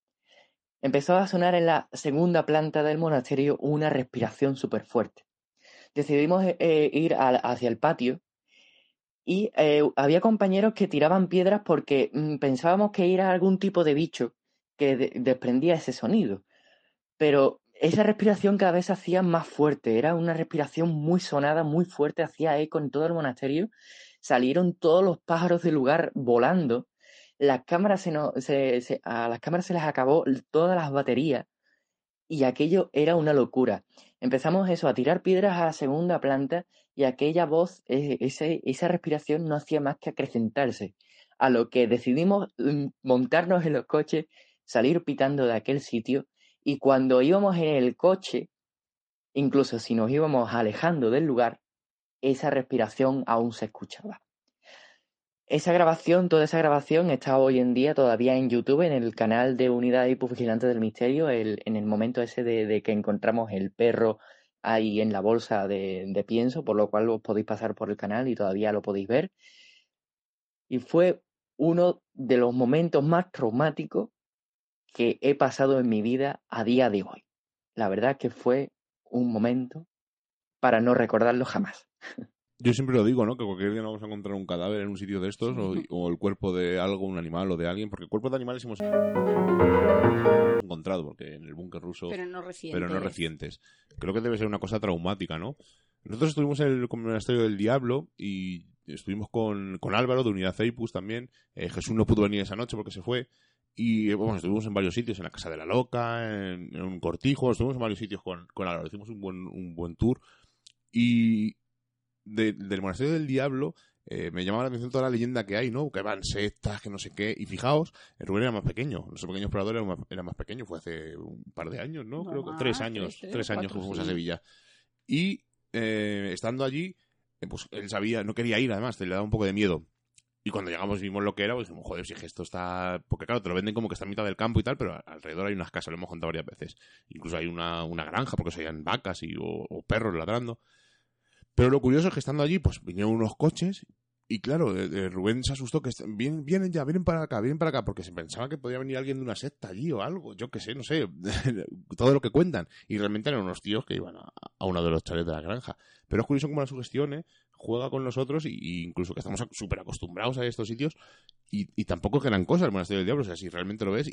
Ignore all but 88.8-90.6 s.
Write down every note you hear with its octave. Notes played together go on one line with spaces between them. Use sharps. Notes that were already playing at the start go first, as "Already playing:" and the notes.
Already playing: G#3 D#5
G#3 D5
F#3 B4
G#4
F#3
F4
F2 A#4
B4
G#3
D5
A#2
G#3 A#4